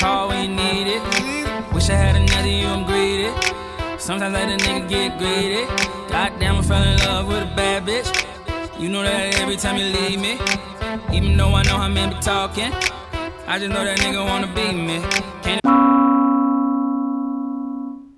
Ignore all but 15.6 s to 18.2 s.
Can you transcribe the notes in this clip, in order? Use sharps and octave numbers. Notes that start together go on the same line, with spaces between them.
B3 C#4 F5 B5 C#6 E6